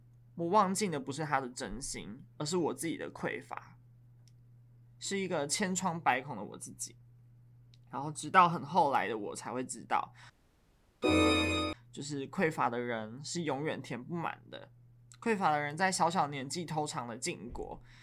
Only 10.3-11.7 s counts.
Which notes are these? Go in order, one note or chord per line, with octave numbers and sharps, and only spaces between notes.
F2 D#4 F#4 A4 B4 D5 D#6